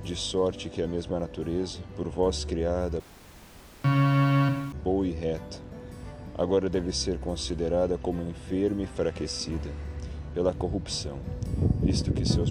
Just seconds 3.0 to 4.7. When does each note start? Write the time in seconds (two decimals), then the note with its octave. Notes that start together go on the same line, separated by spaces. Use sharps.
3.84 C#3